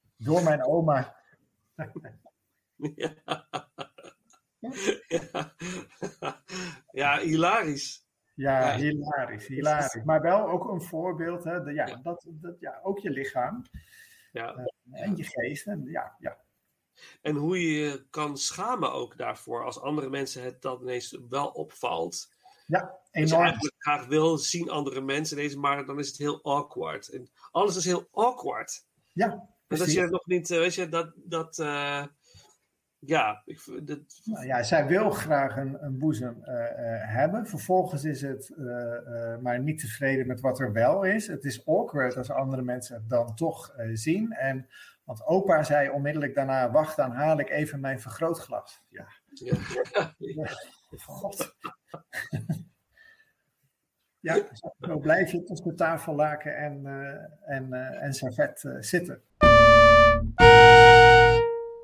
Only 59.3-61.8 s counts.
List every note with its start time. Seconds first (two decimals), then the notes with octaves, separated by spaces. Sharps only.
59.43 D1 A#3 D5
60.40 G#1 A#2 A#4 F#5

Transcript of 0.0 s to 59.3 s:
door mijn oma. Ja. ja. ja, hilarisch. Ja, Ja. hilarisch, hilarisch. Maar wel ook een voorbeeld, hè, de- ja, dat, dat, ja, ook je lichaam Ja. en je geest. En, ja, ja, En hoe je je kan schamen ook daarvoor als andere mensen het dan ineens wel opvalt. ja, Je enorm. eigenlijk graag wil zien andere mensen ineens, maar dan is het heel awkward. En alles is heel awkward. Ja, En dat je nog niet, eh, weet je, dat, dat eh, ja, ik, vind dat, Nou ja, zij wil graag een, een boezem eh, hebben. Vervolgens is het maar niet tevreden met wat er wel is. Het is awkward als andere mensen het dan toch zien. En, want opa zei onmiddellijk daarna, wacht, dan haal ik even mijn vergrootglas. Ja, ja. god. ja, zo blijf je tussen de tafellaken en, eh, en, eh, en servet eh, zitten.